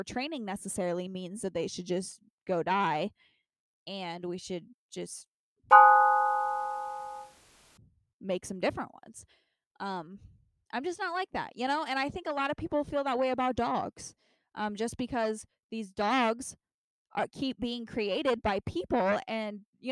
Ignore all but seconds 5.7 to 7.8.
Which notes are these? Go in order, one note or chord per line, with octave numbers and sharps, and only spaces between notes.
C5 G#5 A5 C6 D#6 F#6